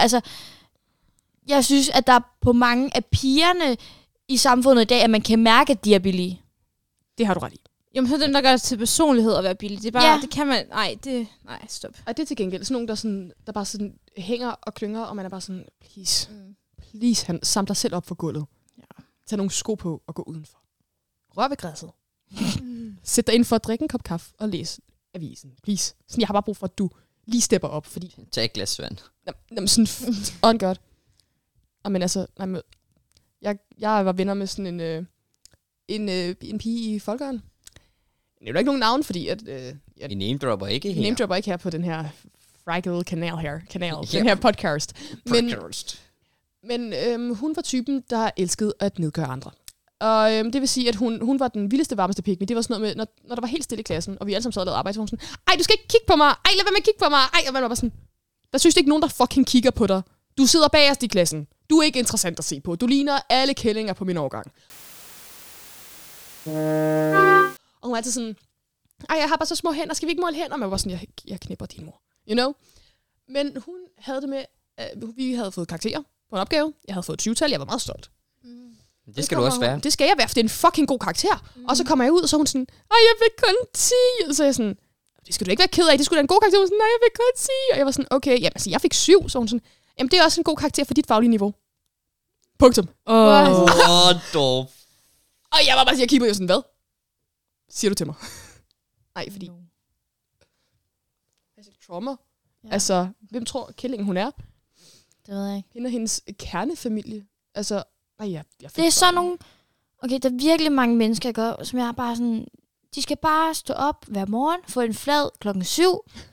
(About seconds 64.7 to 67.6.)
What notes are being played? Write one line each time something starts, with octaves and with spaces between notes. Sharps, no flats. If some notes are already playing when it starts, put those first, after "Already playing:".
D#3
C4 F#4 G4